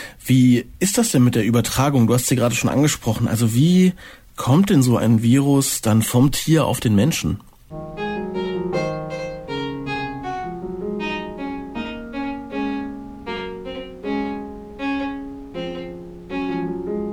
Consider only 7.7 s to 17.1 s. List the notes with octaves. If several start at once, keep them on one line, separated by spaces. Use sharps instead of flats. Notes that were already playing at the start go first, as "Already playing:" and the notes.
Already playing: D#3 F3
G#3 G#4
F#3
F#3 A#4
F3
D#3 C5
C5
C#3 A#4
C3 G#4
F#4
F3
F#3
G#3
D#4
C#4
A#3 D#4
C#4
G#3 C#4
F#3 A#3
C4
G#3 C#4
C#4
F3 C4
F#3 C#4
F3
F3
F#3
G#3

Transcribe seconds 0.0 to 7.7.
Wie ist das denn mit der Übertragung? Du hast sie gerade schon angesprochen. Also wie kommt denn so ein Virus dann vom Tier auf den Menschen?